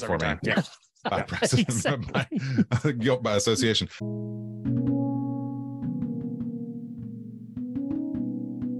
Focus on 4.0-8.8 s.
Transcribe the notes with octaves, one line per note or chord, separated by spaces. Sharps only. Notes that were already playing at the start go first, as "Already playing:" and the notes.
Already playing: A#2 G#3 E4
B2 A#3 C#4
B3
C#4
C#3 E3 G3 A#3 B3
A#3
B3
A#3
A#2 G#3
B3
C#4
D#4
C#4
B2 G3 A#3 B3
B3